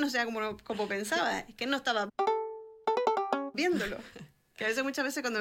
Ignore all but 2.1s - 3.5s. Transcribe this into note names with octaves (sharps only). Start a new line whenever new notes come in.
G4
A4
A4
B4
A4
G4
C#4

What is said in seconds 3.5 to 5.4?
viéndolo. Que a veces, muchas veces cuando